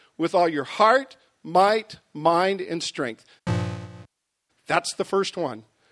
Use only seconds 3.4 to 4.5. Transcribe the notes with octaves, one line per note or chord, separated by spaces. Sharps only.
G2 A#2 F3